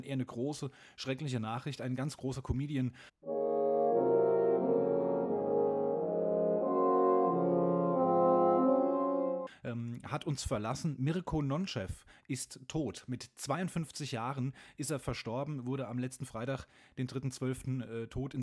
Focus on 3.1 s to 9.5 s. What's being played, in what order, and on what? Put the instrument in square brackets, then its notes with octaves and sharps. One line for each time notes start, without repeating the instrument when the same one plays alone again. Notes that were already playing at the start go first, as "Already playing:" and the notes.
[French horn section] D#3 A#3 D#4 G#4 C#5
C3 F#3 C4 F4 A#4
F2 C#3 F#3 A#3
G#2 D#3 A#3 C#4 G#4
F#2 F3 G#3
F#3 A#3 C#4 F#4 C5
F2 C#3 F3
G#2 F3 C4
F#3 C#4 F4 C5